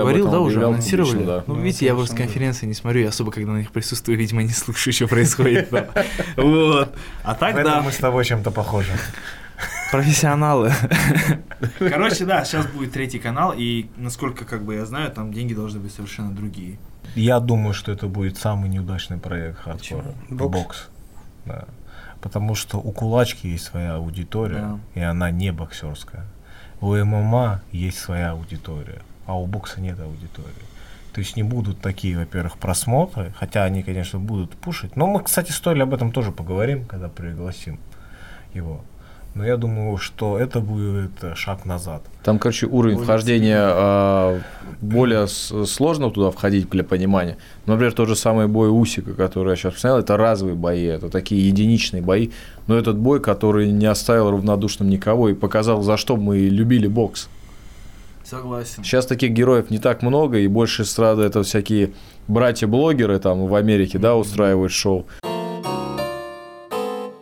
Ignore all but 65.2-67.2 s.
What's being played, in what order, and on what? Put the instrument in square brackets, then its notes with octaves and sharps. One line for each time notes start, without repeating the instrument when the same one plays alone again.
[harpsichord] F3 A3 A#3
C#2 C#3 D#4 F#4 C#6
F4 D5 D6
G#3 B3 C4 A4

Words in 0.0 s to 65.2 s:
об Говорил, этом да, уже анонсировали? публично, да. Ну, Да, видите, я просто конференции не смотрю, я особо, когда на них присутствую, видимо, не слушаю, что происходит. Вот. А В так, этом да, мы с тобой чем-то похожи. Профессионалы. Короче, да, сейчас будет третий канал, и насколько, как бы я знаю, там деньги должны быть совершенно другие. Я думаю, что это будет самый неудачный проект хардкора. Бокс? Бокс. Да. Потому что у кулачки есть своя аудитория, и она не боксерская. У ММА есть своя аудитория, а у бокса нет аудитории. То есть не будут такие, во-первых, просмотры, хотя они, конечно, будут пушить. Но мы, кстати, с Толей об этом тоже поговорим, когда пригласим его. Но я думаю, что это будет э, шаг назад. Там, короче, уровень вхождения а, более с- сложно туда входить для понимания. Например, тот же самый бой Усика, который я сейчас посмотрел, это разовые бои, это такие единичные бои. Но этот бой, который не оставил равнодушным никого и показал, за что мы любили бокс. Согласен. Сейчас таких героев не так много, и больше сразу это всякие братья-блогеры там в Америке, да, устраивают шоу.